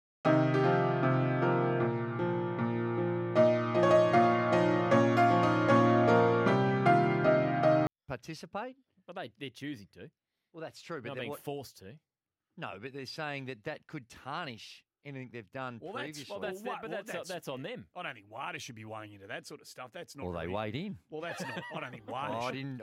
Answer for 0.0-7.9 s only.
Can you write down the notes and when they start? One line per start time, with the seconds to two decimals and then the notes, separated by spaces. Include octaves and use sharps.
0.25 C3 D#3 D#4
0.54 G4
0.64 F3 F4
1.03 C3
1.42 F3 A#3 A#4
1.80 A#2
2.19 F3
2.58 A#2
2.97 F3
3.35 A#2 D#4 D#5
3.75 F3 D#5
3.83 C#5
3.91 D#4 D#5
4.13 A#2 F4 F5
4.52 F3 D#4 D#5
4.91 A#2 C#4 C#5
5.17 F4 F5
5.30 F3
5.43 D#4 D#5
5.69 A#2 C#4 C#5
6.08 F3 A#3 A#4
6.46 C3 G3 G4
6.86 D#3 F4 F5
7.24 C3 D#4 D#5
7.63 D#3 D#4 D#5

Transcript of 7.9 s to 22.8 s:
participate. But they, they're choosing to. Well, that's true. But Not they're being what- forced to. no, but they're saying that that could tarnish anything they've done Well, that's, previously. well, that's- wa- but well, that's- that's on them. I don't think WADA should be weighing into that sort of stuff. That's not. Well, they really- weighed in. Well, that's not. I don't think Oh, WADA. I should, didn't.